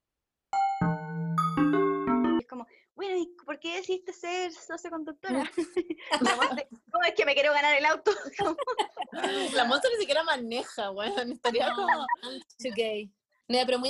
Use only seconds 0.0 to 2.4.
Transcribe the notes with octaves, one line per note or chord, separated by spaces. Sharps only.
G5
E3
D#6
D4
G4
B3
E4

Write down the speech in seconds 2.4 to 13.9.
es como, bueno, ¿y por qué decidiste ser socioconductora? La Monse, ¿cómo es que me quiero ganar el auto? La monza ni siquiera maneja, weón. Estaría como. I'm too gay. No, pero muy